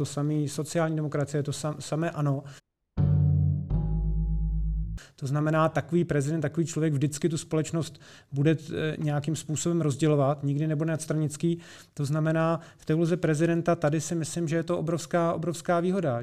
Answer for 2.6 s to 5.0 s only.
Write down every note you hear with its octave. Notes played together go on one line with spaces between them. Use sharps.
F#2 D3
G#1 E3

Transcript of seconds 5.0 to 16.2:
To znamená, takový prezident, takový člověk vždycky tu společnost bude eh, nějakým způsobem rozdělovat, nikdy nebude nadstranický. To znamená, v té úloze prezidenta tady si myslím, že je to obrovská, obrovská výhoda,